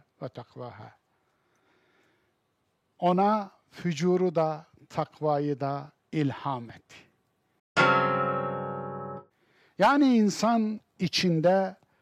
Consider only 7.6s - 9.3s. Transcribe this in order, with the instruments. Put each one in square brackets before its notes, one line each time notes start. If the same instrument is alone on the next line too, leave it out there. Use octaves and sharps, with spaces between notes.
[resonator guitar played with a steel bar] G2 C#3 F#3 C4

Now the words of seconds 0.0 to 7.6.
وَتَقْوَهَا Ona fücuru da, takvayı da ilham etti.